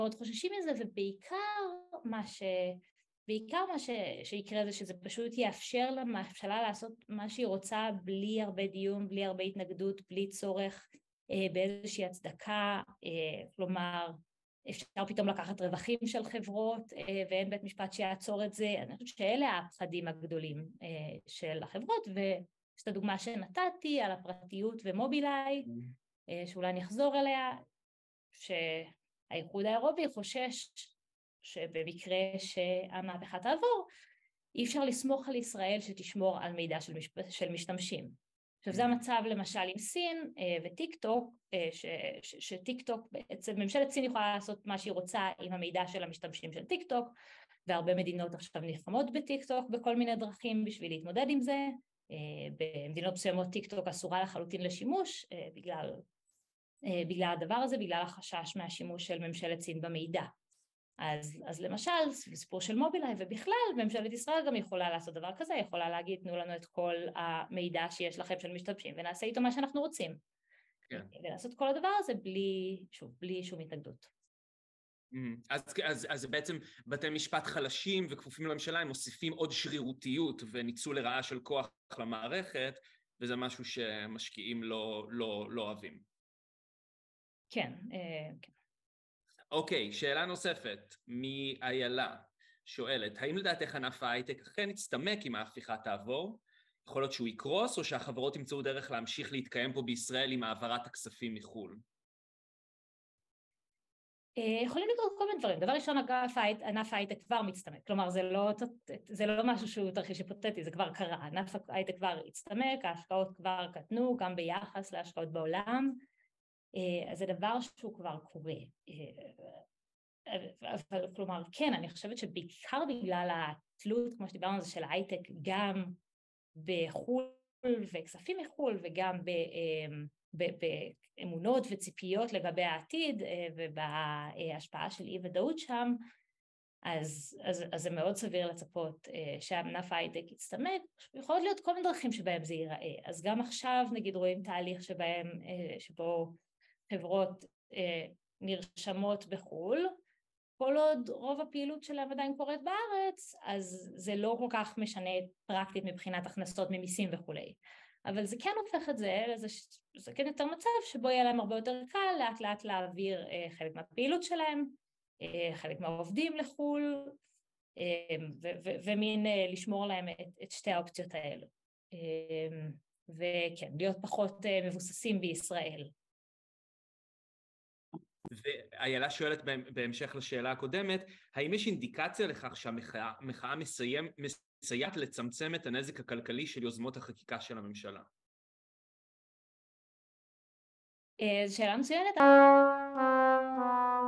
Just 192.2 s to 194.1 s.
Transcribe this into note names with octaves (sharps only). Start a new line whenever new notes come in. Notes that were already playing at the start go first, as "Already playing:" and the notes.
Already playing: C#4
C4
B3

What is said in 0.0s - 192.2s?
מאוד חוששים מזה ובעיקר מה ש... בעיקר מה ש, שיקרה זה שזה פשוט יאפשר לממשלה לעשות מה שהיא רוצה בלי הרבה דיון, בלי הרבה התנגדות, בלי צורך אה, באיזושהי הצדקה, אה, כלומר אפשר פתאום לקחת רווחים של חברות אה, ואין בית משפט שיעצור את זה, אני חושבת שאלה הפחדים הגדולים אה, של החברות ויש את הדוגמה שנתתי על הפרטיות ומובילאיי, אה, שאולי אני אחזור אליה, שהאיחוד האירופי חושש שבמקרה שהמהפכה תעבור, אי אפשר לסמוך על ישראל שתשמור על מידע של, משפ... של משתמשים. עכשיו זה המצב למשל עם סין אה, וטיק טוק, אה, ש... ש... שטיק טוק בעצם, ממשלת סין יכולה לעשות מה שהיא רוצה עם המידע של המשתמשים של טיק טוק, והרבה מדינות עכשיו נלחמות בטיק טוק בכל מיני דרכים בשביל להתמודד עם זה, אה, במדינות מסוימות טיק טוק אסורה לחלוטין לשימוש בגלל, בגלל הדבר הזה, בגלל החשש מהשימוש של ממשלת סין במידע. אז, אז למשל, סיפור של מובילאיי, ובכלל ממשלת ישראל גם יכולה לעשות דבר כזה, יכולה להגיד תנו לנו את כל המידע שיש לכם של משתמשים ונעשה איתו מה שאנחנו רוצים. כן. ולעשות כל הדבר הזה בלי, שוב, בלי שום התנגדות. Mm, אז, אז, אז בעצם בתי משפט חלשים וכפופים לממשלה הם מוסיפים עוד שרירותיות וניצול לרעה של כוח למערכת וזה משהו שמשקיעים לא, לא, לא אוהבים. כן, אה, כן. אוקיי, שאלה נוספת מאיילה שואלת, האם לדעתך ענף ההייטק אכן יצטמק אם ההפיכה תעבור? יכול להיות שהוא יקרוס או שהחברות ימצאו דרך להמשיך להתקיים פה בישראל עם העברת הכספים מחו"ל? אה, יכולים לקרות כל מיני דברים. דבר ראשון, ענף ההייטק כבר מצטמק, כלומר זה לא, זה לא משהו שהוא תרחיש היפותטי, זה כבר קרה. ענף ההייטק כבר הצטמק, ההשקעות כבר קטנו, גם ביחס להשקעות בעולם. אז אה, זה דבר שהוא כבר קורה. אה, אבל כלומר, כן, אני חושבת שבעיקר בגלל התלות, כמו שדיברנו על זה, של ההייטק, גם בחו"ל וכספים מחו"ל וגם באמונות וציפיות לגבי העתיד ובהשפעה של אי ודאות שם, אז, אז, אז זה מאוד סביר לצפות שענף ההייטק יצטמק, יכולות להיות כל מיני דרכים שבהם זה ייראה, אז גם עכשיו נגיד רואים תהליך שבהם, שבו חברות uh, נרשמות בחו"ל, כל עוד רוב הפעילות שלהם עדיין קורית בארץ, אז זה לא כל כך משנה פרקטית מבחינת הכנסות ממיסים וכולי. אבל זה כן הופך את זה, זה, זה כן יותר מצב שבו יהיה להם הרבה יותר קל לאט לאט להעביר אה, חלק מהפעילות שלהם, אה, חלק מהעובדים לחו"ל, אה, ומין אה, לשמור להם את, את שתי האופציות האלו. אה, וכן, להיות פחות אה, מבוססים בישראל. ואיילה שואלת בהמשך לשאלה הקודמת, האם יש אינדיקציה לכך שהמחאה מסיים, מסייעת לצמצם את הנזק הכלכלי של יוזמות החקיקה של הממשלה? אה, זו שאלה מצוינת,